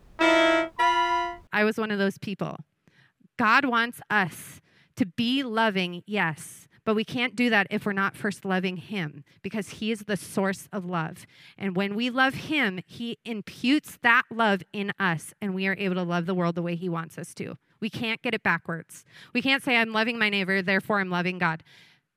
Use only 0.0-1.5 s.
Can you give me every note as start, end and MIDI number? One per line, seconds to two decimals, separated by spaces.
0.20 0.61 53
0.20 0.61 63
0.20 0.61 64
0.78 1.33 65
0.78 1.33 83